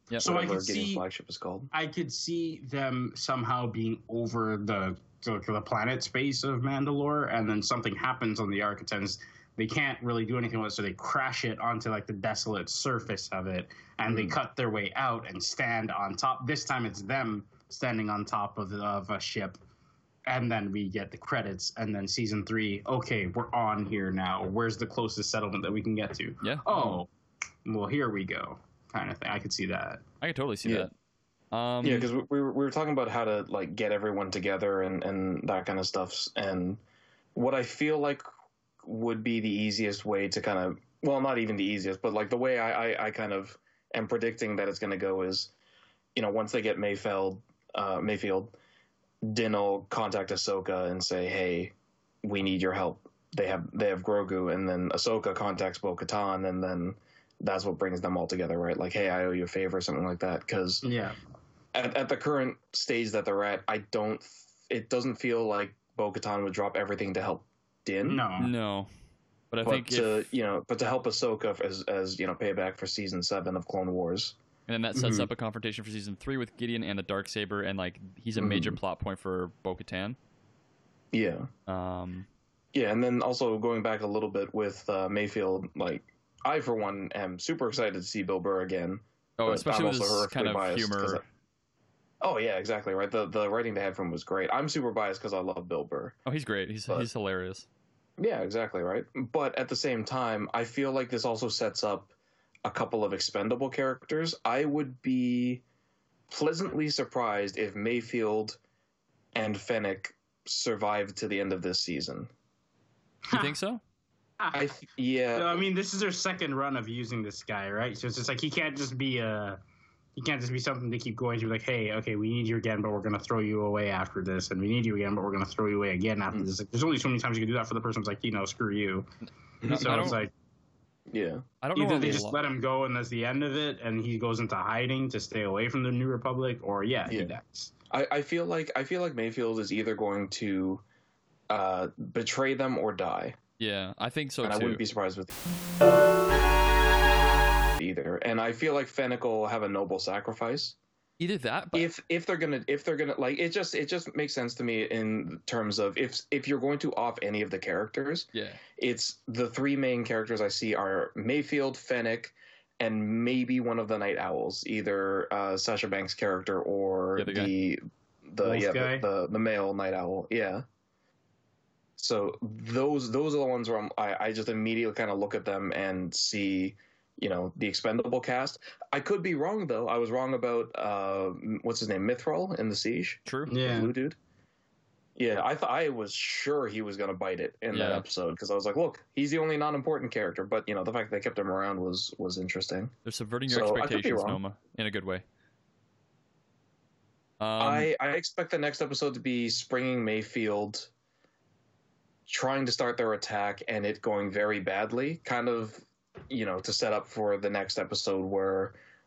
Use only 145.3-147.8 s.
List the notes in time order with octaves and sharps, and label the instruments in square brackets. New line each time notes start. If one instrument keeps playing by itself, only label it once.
[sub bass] F3
[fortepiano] F4 D5 [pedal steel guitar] F#4 A4
[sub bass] G1 [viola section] D3 G#5 A#5